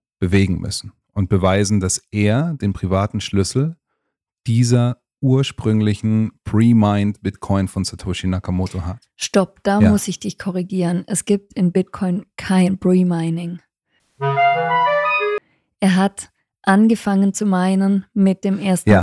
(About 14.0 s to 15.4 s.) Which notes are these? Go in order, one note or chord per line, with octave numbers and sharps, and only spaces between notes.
C#3
F5
E3
B5
D5
D#6
G#4